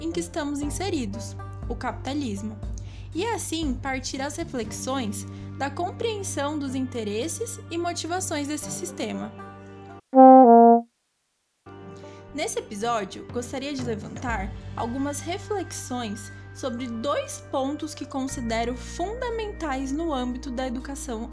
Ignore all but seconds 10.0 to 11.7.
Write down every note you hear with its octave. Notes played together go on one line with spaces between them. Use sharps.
C4
A#3